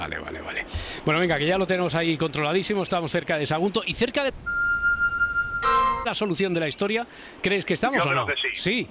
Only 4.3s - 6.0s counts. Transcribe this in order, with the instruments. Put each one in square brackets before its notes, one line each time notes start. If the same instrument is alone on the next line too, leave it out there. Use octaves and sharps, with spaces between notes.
[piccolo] F6
[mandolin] A#3 C5 E6